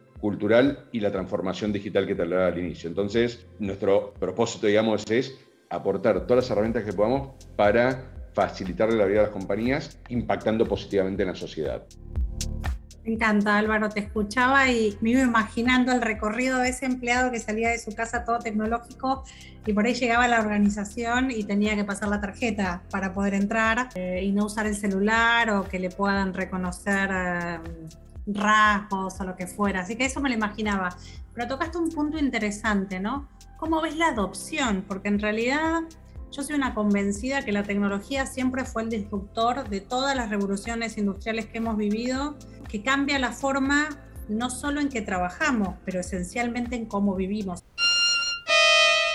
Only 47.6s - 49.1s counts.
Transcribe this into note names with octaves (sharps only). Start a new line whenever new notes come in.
F6
D#5 E5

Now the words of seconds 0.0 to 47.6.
cultural y la transformación digital que te hablaba al inicio. Entonces, nuestro propósito, digamos, es aportar todas las herramientas que podamos para facilitarle la vida a las compañías, impactando positivamente en la sociedad. Me encanta, Álvaro, te escuchaba y me iba imaginando el recorrido de ese empleado que salía de su casa todo tecnológico y por ahí llegaba a la organización y tenía que pasar la tarjeta para poder entrar eh, y no usar el celular o que le puedan reconocer eh, rasgos o lo que fuera. Así que eso me lo imaginaba. Pero tocaste un punto interesante, ¿no? ¿Cómo ves la adopción? Porque en realidad yo soy una convencida que la tecnología siempre fue el disruptor de todas las revoluciones industriales que hemos vivido que cambia la forma no solo en que trabajamos, pero esencialmente en cómo vivimos.